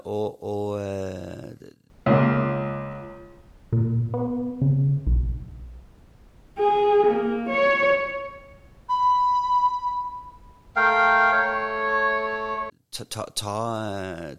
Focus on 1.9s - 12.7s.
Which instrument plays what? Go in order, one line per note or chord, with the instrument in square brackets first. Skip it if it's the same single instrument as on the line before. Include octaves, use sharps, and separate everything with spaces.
[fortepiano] C#2 A#3
[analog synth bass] A#2
B3
C#3
B1
[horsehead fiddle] G#4
A#3
C#5
[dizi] B5
[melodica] A3 A#4 F5 G5
A3 C#5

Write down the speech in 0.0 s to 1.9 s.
og og eh,